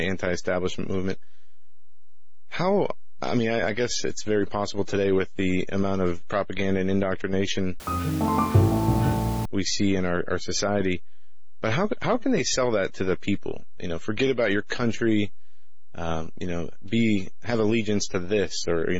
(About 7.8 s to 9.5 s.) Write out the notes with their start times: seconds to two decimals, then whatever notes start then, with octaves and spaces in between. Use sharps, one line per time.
7.87 F2 D#6
8.04 D#3
8.21 A3
8.28 C6
8.38 A3 D6
8.54 A1
8.72 A3
8.87 A#1
9.05 A#1